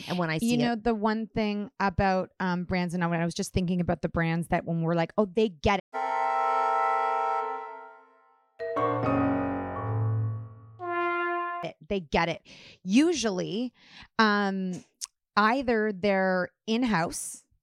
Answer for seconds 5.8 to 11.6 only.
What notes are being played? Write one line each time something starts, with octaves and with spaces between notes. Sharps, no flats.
C4 A4 A#4 E5
A#4 E5
A#2 D4 C5 F#5 B5 C#6
F#1 C#4 C#5 D#5 D#6
A2
F4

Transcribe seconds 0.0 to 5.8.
And when I see you know it, the one thing about um, brands and when i was just thinking about the brands that when we're like oh they get